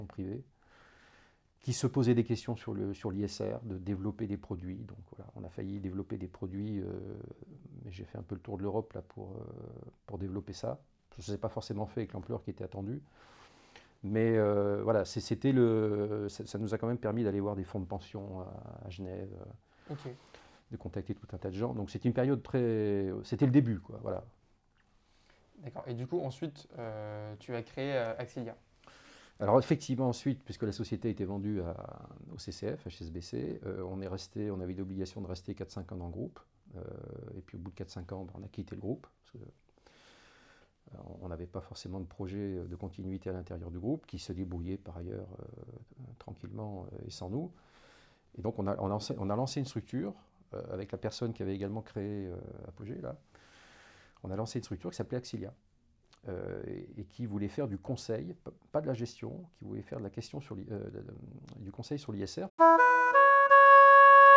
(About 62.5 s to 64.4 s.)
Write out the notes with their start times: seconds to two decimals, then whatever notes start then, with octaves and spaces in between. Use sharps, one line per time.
62.60 E4
62.78 B4
63.14 C#5
63.50 C#5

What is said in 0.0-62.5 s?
privée qui se posait des questions sur l'ISR, sur de développer des produits. Donc voilà, on a failli développer des produits, mais j'ai fait un peu le tour de l'Europe là pour, pour développer ça. Ça ne s'est pas forcément fait avec l'ampleur qui était attendue. Mais euh, voilà, c'était le, ça, nous a quand même permis d'aller voir des fonds de pension à, Genève, euh, de contacter tout un tas de gens. Donc c'était une période très, c'était le début, quoi. Voilà. D'accord. Et du coup, ensuite, euh, tu as créé Axilia. Alors effectivement, ensuite, puisque la société a été vendue au CCF, HSBC, on est resté, on avait l'obligation de rester 4-5 ans dans le groupe. et puis au bout de 4-5 ans, ben, on a quitté le groupe. Que on n'avait pas forcément de projet de continuité à l'intérieur du groupe, qui se débrouillait par ailleurs euh, tranquillement euh, et sans nous. Et donc on a, lancé, une structure euh, avec la personne qui avait également créé Apogée, là. On a lancé une structure qui s'appelait Axilia. Et, qui voulait faire du conseil, pas de la gestion, qui voulait faire de la question sur du conseil sur l'ISR,